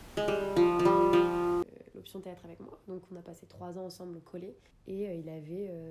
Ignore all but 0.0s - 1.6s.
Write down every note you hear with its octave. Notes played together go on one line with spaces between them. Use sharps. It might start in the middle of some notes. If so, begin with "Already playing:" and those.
G#3
G3
F3
F3
G3
F3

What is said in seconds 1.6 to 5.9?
l'option théâtre avec moi, donc on a passé trois ans ensemble collés. Et euh, il avait,